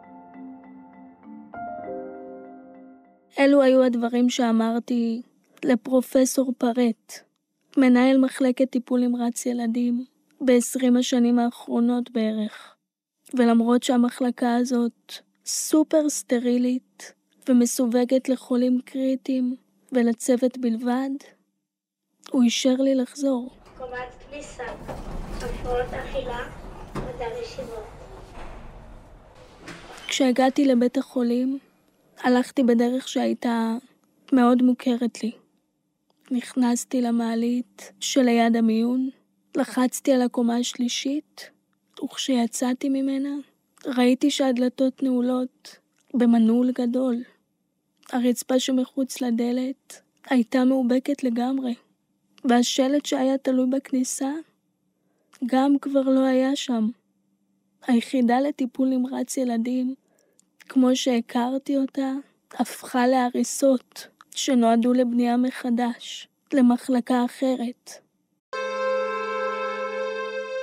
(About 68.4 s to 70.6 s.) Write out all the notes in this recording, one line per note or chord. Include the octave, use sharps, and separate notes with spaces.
G#3 A4 C5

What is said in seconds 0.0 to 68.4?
אלו היו הדברים שאמרתי לפרופסור פרט, מנהל מחלקת טיפול נמרץ ילדים ב-20 השנים האחרונות בערך. ולמרות שהמחלקה הזאת סופר סטרילית ומסווגת לחולים קריטיים ולצוות בלבד, הוא אישר לי לחזור. קומת כניסה, הפרעות אכילה, מדע ישיבות. כשהגעתי לבית החולים, הלכתי בדרך שהייתה מאוד מוכרת לי. נכנסתי למעלית שליד המיון, לחצתי על הקומה השלישית, וכשיצאתי ממנה, ראיתי שהדלתות נעולות במנעול גדול. הרצפה שמחוץ לדלת הייתה מאובקת לגמרי, והשלט שהיה תלוי בכניסה גם כבר לא היה שם. היחידה לטיפול נמרץ ילדים, כמו שהכרתי אותה, הפכה להריסות שנועדו לבנייה מחדש, למחלקה אחרת.